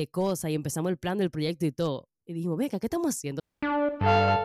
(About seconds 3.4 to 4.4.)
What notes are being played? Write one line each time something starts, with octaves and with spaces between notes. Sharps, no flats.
D4
G2 A4 F5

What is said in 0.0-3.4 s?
de cosas y empezamos el plan del proyecto y todo. Y dijimos, venga, ¿qué estamos haciendo?